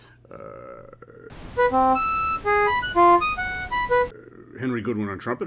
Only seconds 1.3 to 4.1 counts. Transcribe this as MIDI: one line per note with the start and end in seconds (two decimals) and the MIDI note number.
1.58 1.66 71
1.72 1.92 60
1.95 2.35 88
2.46 2.67 68
2.67 2.79 83
2.83 2.92 90
2.96 3.15 65
3.21 3.33 87
3.38 3.64 78
3.71 3.84 83
3.90 4.02 71